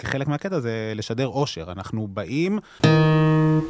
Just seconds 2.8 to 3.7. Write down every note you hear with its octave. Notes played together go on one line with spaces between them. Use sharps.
D#3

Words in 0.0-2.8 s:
כחלק מהקטע זה לשדר אושר. אנחנו באים,